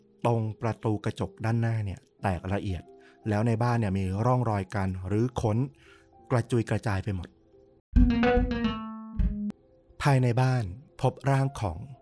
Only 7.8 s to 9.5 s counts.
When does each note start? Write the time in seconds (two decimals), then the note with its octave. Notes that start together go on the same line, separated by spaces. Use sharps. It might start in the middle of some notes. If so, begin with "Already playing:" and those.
7.96 B3
8.10 A#3
8.23 B3
8.37 B3
8.51 A#3
8.64 A3
9.19 G#3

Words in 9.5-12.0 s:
ภายในบ้านพบร่างของ